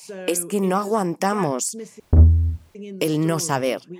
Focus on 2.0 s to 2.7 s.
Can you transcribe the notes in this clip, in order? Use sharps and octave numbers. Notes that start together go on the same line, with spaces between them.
E2